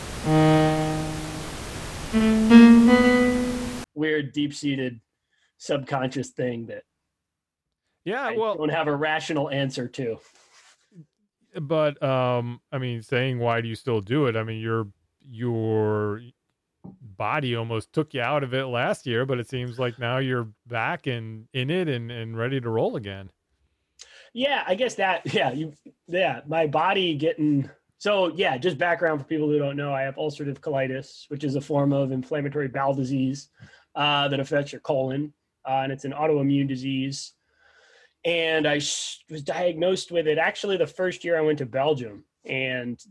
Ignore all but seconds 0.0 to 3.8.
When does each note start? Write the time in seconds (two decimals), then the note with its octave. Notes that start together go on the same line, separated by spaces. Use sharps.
0.26 D#3
2.13 A3
2.50 A#3
2.87 B3